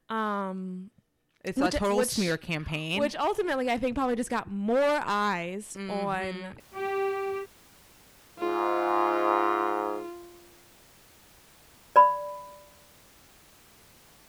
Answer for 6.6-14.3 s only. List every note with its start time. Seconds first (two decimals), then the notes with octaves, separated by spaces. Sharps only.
6.75 G4
8.39 G#2 F4
11.96 D5 B5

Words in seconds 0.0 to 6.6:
Um, It's Which- a total which- smear campaign. which ultimately I think probably just got more eyes on Mm-hmm.